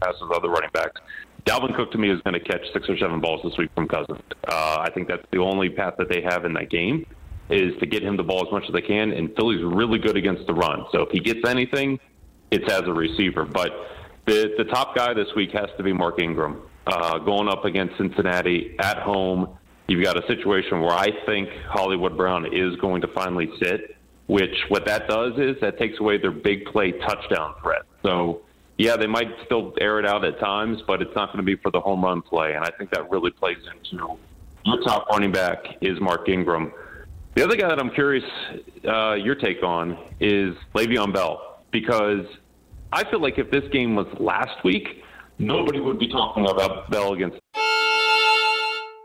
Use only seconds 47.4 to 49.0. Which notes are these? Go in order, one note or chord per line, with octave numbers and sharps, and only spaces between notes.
A4 F6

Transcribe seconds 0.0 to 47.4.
past with other running backs. Dalvin Cook to me is going to catch six or seven balls this week from Cousins. Uh, I think that's the only path that they have in that game is to get him the ball as much as they can. And Philly's really good against the run, so if he gets anything, it's as a receiver. But the the top guy this week has to be Mark Ingram. uh, going up against Cincinnati at home. You've got a situation where I think Hollywood Brown is going to finally sit, which what that does is that takes away their big play touchdown threat. So, yeah, they might still air it out at times, but it's not going to be for the home run play. And I think that really plays into your top running back is Mark Ingram. The other guy that I'm curious uh, your take on is Le'Veon Bell because I feel like if this game was last week, nobody would be talking about Bell against